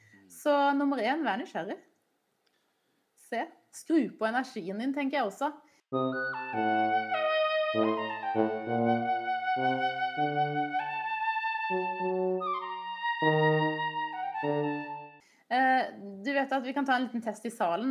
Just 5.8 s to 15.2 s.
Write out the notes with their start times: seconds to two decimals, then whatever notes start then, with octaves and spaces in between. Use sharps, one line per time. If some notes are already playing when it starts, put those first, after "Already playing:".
5.93 C3 D#6
6.12 F#6
6.33 A5
6.53 A2 F#5
7.14 D#5
7.74 A2
7.84 C6
7.97 A#5
8.10 A5
8.23 G5
8.36 A2 F#5
8.67 A#2
9.57 C3
10.18 D3
10.79 A5
11.71 F#3
12.00 F#3
12.40 D#6
12.47 D6
12.54 C6
12.61 A#5
13.22 D#3
14.13 F#5
14.23 G5
14.33 A5
14.43 D3 A#5
14.64 A5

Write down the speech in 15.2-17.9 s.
Eh, du vet at Vi kan ta en liten test i salen.